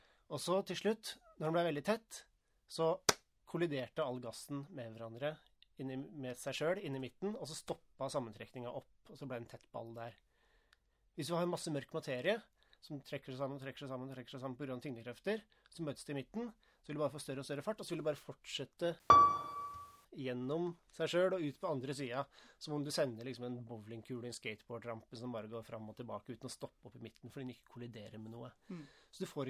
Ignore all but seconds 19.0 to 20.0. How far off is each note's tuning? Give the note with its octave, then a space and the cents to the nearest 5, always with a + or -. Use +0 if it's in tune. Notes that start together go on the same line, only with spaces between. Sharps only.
D6 -40